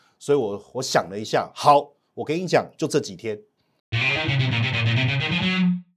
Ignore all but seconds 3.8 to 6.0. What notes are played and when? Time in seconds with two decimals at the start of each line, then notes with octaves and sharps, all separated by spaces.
3.93 A#2
4.01 C3
4.09 C#3
4.16 D#3
4.28 C#3
4.39 C3
4.52 A#2
4.63 C3
4.74 A#2
4.86 A#2
4.96 C3
5.08 C#3
5.20 D#3
5.31 F3
5.42 F#3